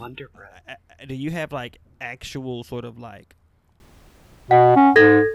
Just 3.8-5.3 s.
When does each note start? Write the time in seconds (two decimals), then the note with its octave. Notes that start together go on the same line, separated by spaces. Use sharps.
4.51 B2 F#5
4.76 C#4
4.96 G#2 A4 G#6 A#6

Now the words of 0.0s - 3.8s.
Wonder Bread. uh, do you have like actual sort of like